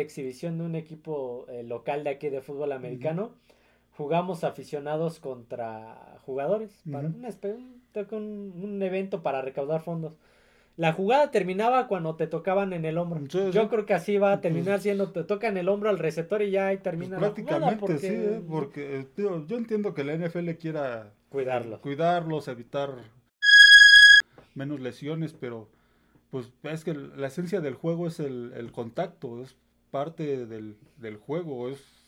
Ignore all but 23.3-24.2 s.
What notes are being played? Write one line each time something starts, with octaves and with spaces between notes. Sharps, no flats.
G#6